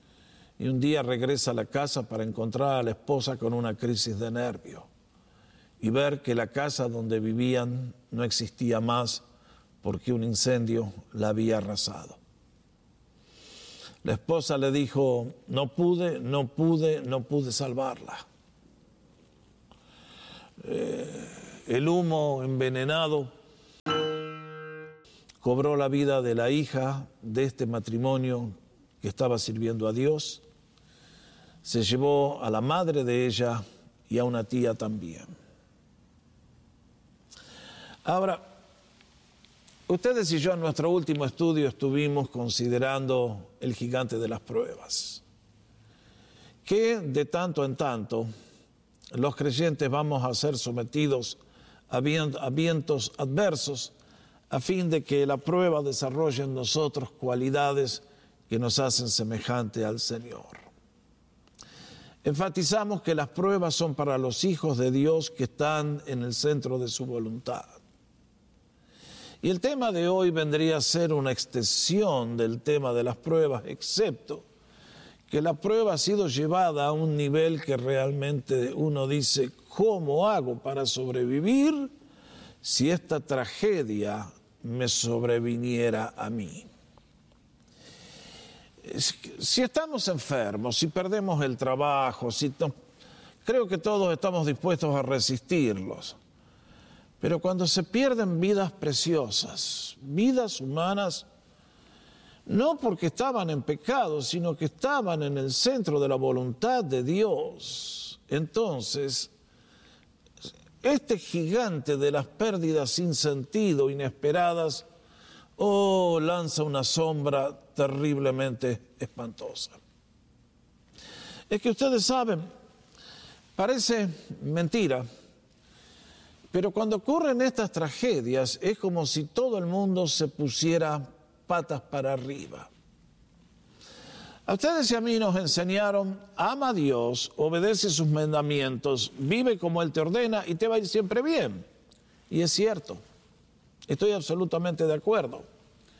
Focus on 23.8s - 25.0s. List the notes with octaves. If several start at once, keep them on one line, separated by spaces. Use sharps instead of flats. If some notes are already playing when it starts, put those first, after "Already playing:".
D#3 E6 F#7